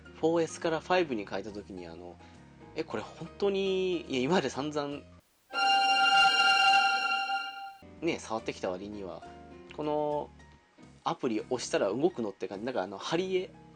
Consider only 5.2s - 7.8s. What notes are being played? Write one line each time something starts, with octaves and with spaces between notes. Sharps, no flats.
G5 F6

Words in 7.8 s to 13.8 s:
ね触ってきた割にはこのアプリ押したら動くのって感じなんかあの貼り絵